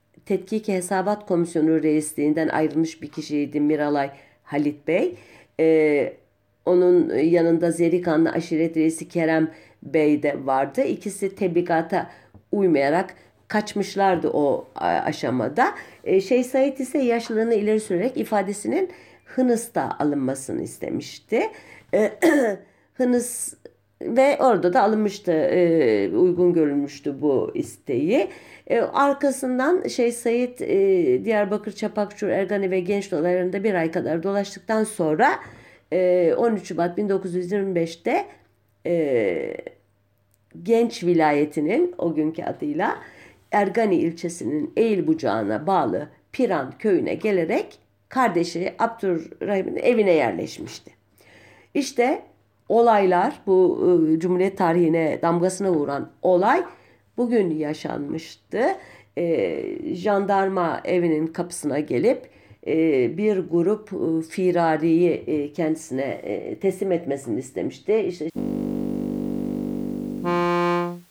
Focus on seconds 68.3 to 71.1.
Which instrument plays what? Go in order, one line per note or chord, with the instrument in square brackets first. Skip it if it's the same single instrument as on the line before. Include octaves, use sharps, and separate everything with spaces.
[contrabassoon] G1
[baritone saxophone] F3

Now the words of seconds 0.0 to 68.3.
Tetkik Hesabat Komisyonu reisliğinden ayrılmış bir kişiydi Miralay Halit Bey. E, onun yanında Zerikanlı aşiret reisi Kerem Bey de vardı. İkisi tebliğata uymayarak kaçmışlardı o aşamada. E, Şeyh Said ise yaşlılığını ileri sürerek ifadesinin Hınıs'ta alınmasını istemişti. E, Hınıs ve orada da alınmıştı, e, uygun görülmüştü bu isteği. E, arkasından şey Sayit e, Diyarbakır, Çapakçur, Ergani ve Genç olaylarında bir ay kadar dolaştıktan sonra e, 13 Şubat 1925'te e, Genç vilayetinin o günkü adıyla Ergani ilçesinin Eğil bucağına bağlı Piran köyüne gelerek kardeşi Abdurrahim'in evine yerleşmişti. İşte olaylar bu e, Cumhuriyet tarihine damgasını vuran olay bugün yaşanmıştı. E, jandarma evinin kapısına gelip e, bir grup e, firariyi e, kendisine e, teslim etmesini istemişti. İşte